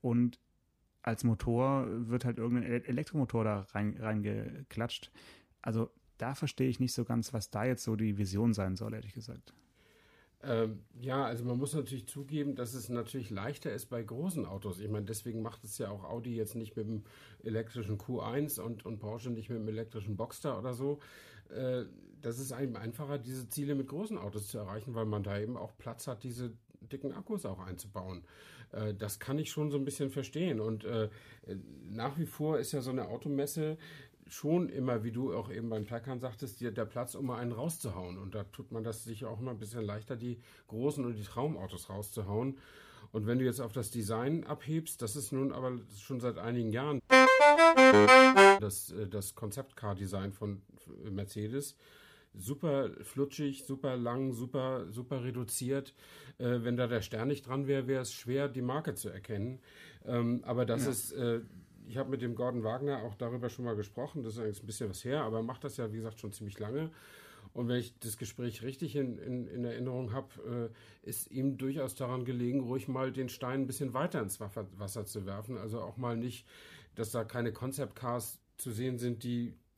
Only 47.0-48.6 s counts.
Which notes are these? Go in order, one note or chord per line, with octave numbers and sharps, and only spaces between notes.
C4
C5
D4
E4
C4
G#2
C4
G3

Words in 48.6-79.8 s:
das, äh, das Concept-Car-Design von Mercedes. Super flutschig, super lang, super, super reduziert. Äh, wenn da der Stern nicht dran wäre, wäre es schwer, die Marke zu erkennen. Ähm, aber das ja. ist, äh, ich habe mit dem Gordon Wagner auch darüber schon mal gesprochen. Das ist eigentlich ein bisschen was her, aber er macht das ja, wie gesagt, schon ziemlich lange. Und wenn ich das Gespräch richtig in, in, in Erinnerung habe, äh, ist ihm durchaus daran gelegen, ruhig mal den Stein ein bisschen weiter ins Wasser zu werfen. Also auch mal nicht, dass da keine Concept Cars zu sehen sind, die